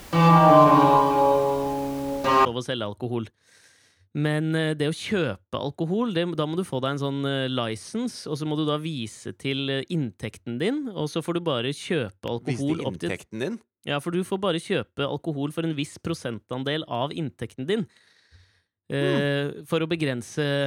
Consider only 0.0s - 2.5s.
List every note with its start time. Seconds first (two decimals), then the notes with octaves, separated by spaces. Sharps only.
0.13 E3
0.30 D#3
0.48 D3
0.66 C#3
2.24 C3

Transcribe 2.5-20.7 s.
lov å selge alkohol. Men det å kjøpe alkohol, det, da må du få deg en sånn license, og så må du da vise til inntekten din, og så får du bare kjøpe alkohol opp til inntekten din. Ja, for du får bare kjøpe alkohol for en viss prosentandel av inntekten din. Eh, For å begrense